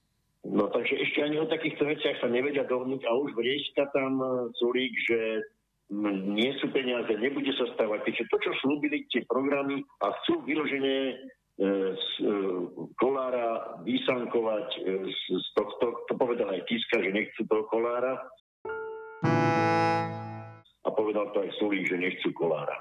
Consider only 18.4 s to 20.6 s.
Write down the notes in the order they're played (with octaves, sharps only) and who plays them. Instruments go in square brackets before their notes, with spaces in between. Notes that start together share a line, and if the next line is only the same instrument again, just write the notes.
[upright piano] A4 F6
[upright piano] A1 A#2 D3 [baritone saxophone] E3
[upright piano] A2 A4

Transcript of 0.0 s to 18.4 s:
No takže ešte ani o takýchto veciach sa nevedia dohodnúť a už vrieska tam Sulík, že nie sú peniaze, nebude sa stávať. Takže to, čo slúbili tie programy a chcú vyloženie e, z e, kolára vysankovať e, z, z tohto, to povedal aj Kiska, že nechcú toho kolára